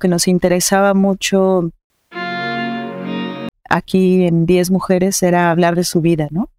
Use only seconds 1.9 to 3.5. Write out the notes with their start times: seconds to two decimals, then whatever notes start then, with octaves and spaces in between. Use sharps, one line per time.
2.11 C#3 F#3 A#3 F4
3.02 D#4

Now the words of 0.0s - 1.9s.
que nos interesaba mucho